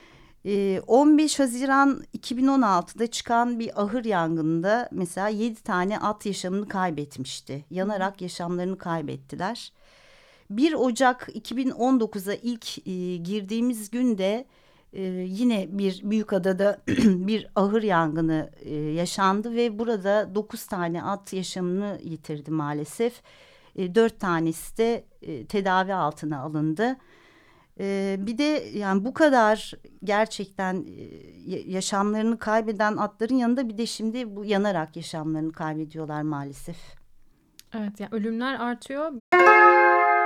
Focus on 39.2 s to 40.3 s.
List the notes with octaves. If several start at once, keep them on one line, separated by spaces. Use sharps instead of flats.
F4
C5
G#4